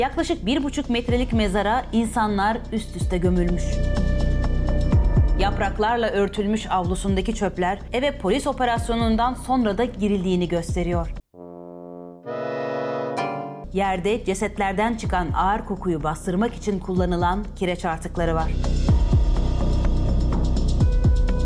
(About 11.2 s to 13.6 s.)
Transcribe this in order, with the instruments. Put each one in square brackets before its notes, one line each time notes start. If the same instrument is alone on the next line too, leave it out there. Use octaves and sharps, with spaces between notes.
[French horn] F2
[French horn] A#2 [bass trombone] C#3 [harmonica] B3 D#5 E5
[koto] D3 G3 F4